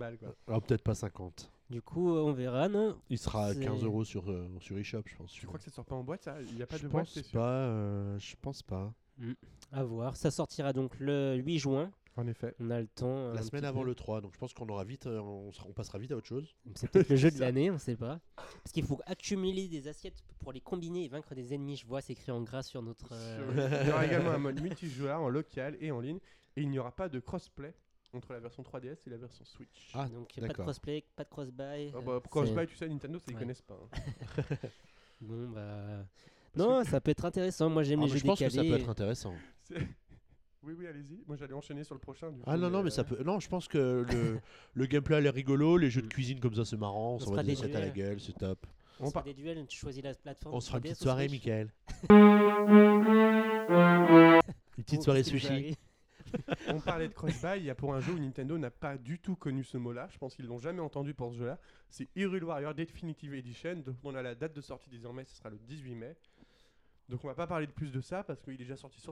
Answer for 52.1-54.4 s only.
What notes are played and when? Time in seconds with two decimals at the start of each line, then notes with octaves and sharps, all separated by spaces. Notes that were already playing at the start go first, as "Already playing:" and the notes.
Already playing: G#3
52.69 G#3
53.04 A3
53.73 F3 F4
54.08 E3 E4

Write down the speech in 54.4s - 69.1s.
Une petite soirée sushi. On parlait de cross-buy, il y a pour un jeu où Nintendo n'a pas du tout connu ce mot-là. Je pense qu'ils l'ont jamais entendu pour ce jeu-là. C'est Hyrule Warrior Definitive Edition. Donc on a la date de sortie désormais, ce sera le 18 mai. Donc on va pas parler de plus de ça parce qu'il est déjà sorti sur